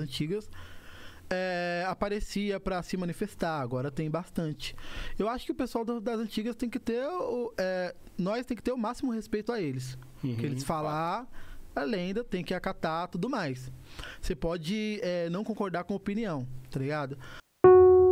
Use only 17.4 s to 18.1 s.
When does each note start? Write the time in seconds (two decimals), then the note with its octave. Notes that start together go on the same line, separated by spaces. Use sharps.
17.64 F#4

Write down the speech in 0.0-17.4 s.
antigas é, aparecia pra se manifestar, agora tem bastante. Eu acho que o pessoal do- das antigas tem que ter o, é, nós tem que ter o máximo respeito a eles. Uhum. que eles falar a lenda, tem que acatar tudo mais. Você pode é, não concordar com a opinião, tá ligado?